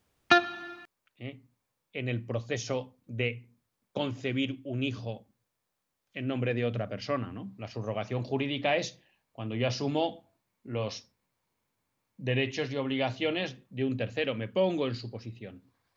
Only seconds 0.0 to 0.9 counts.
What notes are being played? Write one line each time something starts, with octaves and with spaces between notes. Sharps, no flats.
F4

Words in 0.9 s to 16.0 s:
¿eh? en el proceso de concebir un hijo en nombre de otra persona, ¿no? La subrogación jurídica es cuando yo asumo los derechos y obligaciones de un tercero, me pongo en su posición.